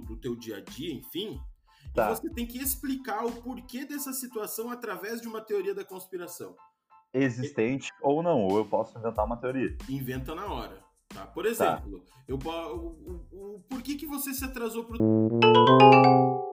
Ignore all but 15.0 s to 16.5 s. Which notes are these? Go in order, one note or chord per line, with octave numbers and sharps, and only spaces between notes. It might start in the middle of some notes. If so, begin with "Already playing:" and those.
Already playing: A2
A#2
A4 A5
B4 B5
C3 C5 C6
G#4 G#5
G4 G5
F#5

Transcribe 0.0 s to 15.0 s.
do teu dia a dia, enfim. Tá. E você tem que explicar o porquê dessa situação através de uma teoria da conspiração. Existente ou não, ou eu posso inventar uma teoria. Inventa na hora. Tá? Por exemplo, eu, po- o, o, o por que, que você se atrasou para o